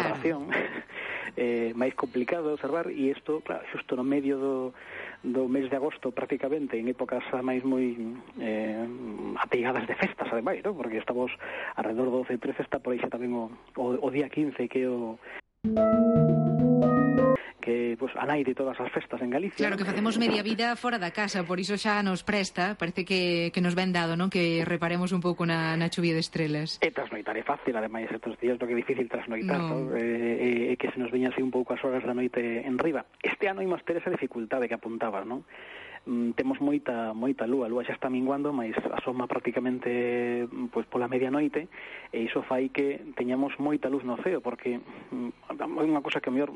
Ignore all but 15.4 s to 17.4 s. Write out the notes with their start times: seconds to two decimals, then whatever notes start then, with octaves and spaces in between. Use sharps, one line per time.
15.64 A3
15.77 E5
15.93 A#3
16.16 D#3
16.29 F4
16.47 F4
16.59 B3
16.82 D#5
16.97 C#4
17.18 C5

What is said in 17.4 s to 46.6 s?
que pues, anaire todas as festas en Galicia. Claro, que facemos media vida fora da casa, por iso xa nos presta, parece que que, nos ven dado, non? Que reparemos un pouco na, na chuvia de estrelas. E trasnoitar é fácil, ademais, estes días, porque é difícil trasnoitar, no. non? Eh, eh, que se nos veña así un pouco as horas da noite en riba. Este ano imos ter esa dificultade que apuntabas, non? Mm, temos moita moita lúa, a lúa xa está minguando, mas asoma prácticamente pois pola medianoite e iso fai que teñamos moita luz no ceo porque é unha cosa que mellor